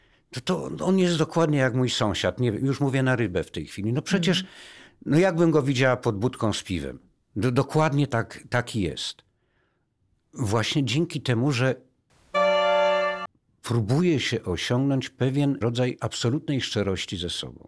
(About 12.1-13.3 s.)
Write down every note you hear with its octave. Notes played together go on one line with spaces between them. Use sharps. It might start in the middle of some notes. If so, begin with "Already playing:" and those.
F#3 D5 F5 A5